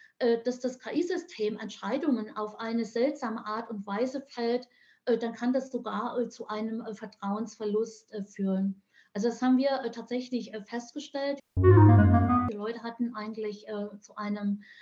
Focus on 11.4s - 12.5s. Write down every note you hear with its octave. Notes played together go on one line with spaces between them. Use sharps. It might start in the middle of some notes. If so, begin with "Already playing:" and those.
F#2
F#4
G#2 F4
D#4
A#3
F#2 G#3
A#3
B3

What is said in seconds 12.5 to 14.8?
Die Leute hatten eigentlich zu einem